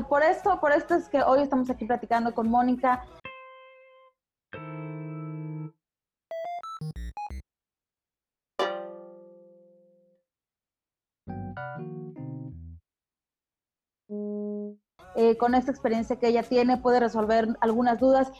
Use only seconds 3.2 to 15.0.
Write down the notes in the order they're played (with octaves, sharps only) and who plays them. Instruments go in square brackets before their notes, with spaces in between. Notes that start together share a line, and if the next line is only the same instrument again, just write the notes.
[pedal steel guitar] C5
D#3 E4 A4 C5 G6
[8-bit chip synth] E5
F5
E6
D#3
A#1
G#5
C2
[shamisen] F3 G3 D5
[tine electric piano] G#1 G2 F#3 A#3 B3 G5
C3 D5 F#5 B5 F6 F#6
D#3 F3 A#3 F#4
B2 D3 C4 D#4
E2
[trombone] G#3